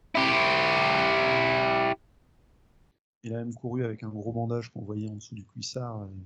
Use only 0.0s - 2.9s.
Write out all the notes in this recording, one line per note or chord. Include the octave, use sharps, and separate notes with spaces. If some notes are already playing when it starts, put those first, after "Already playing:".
E4 G4